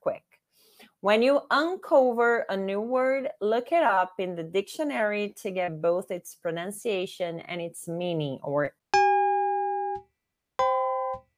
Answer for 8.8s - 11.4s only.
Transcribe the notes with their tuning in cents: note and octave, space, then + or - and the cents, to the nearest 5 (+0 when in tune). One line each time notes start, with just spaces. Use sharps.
G4 -30 G#5 -35
C5 +0 G5 +0 B5 +45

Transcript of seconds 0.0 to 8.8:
quick. When you uncover a new word, look it up in the dictionary to get both its pronunciation and its meaning or